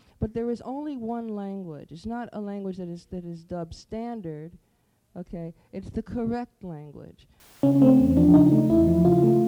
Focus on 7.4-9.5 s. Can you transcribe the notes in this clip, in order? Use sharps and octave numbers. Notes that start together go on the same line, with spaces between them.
C#3 C#4
A3 C4
E2
F3 D4
C#3 D#4
A3
E2 E4
F3
C#3 F4
A3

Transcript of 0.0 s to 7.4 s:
But there is only one language. It's not a language that is, that is dubbed standard, okay? It's the correct language.